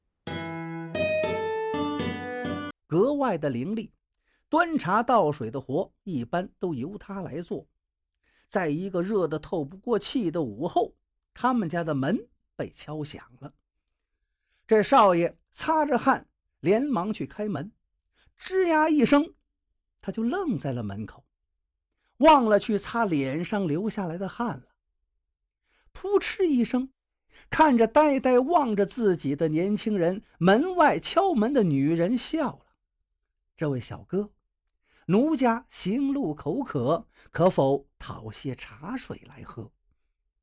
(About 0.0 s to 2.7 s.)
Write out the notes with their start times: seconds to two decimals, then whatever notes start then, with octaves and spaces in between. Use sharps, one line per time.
0.27 E3
0.95 D#5
1.23 A4
1.74 D4
1.99 B3
2.45 D4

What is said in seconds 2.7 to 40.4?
格外的伶俐，端茶倒水的活一般都由他来做。在一个热得透不过气的午后，他们家的门被敲响了。这少爷擦着汗，连忙去开门，吱呀一声，他就愣在了门口，忘了去擦脸上流下来的汗了。扑哧一声。看着呆呆望着自己的年轻人，门外敲门的女人笑了：“这位小哥，奴家行路口渴，可否讨些茶水来喝？”